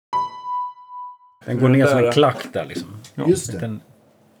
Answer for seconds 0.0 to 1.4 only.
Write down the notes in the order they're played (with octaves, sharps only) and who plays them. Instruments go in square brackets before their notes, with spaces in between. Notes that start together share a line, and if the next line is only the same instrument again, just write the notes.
[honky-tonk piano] B5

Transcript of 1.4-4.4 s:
Den går ner som en klack där liksom. Just det. Den,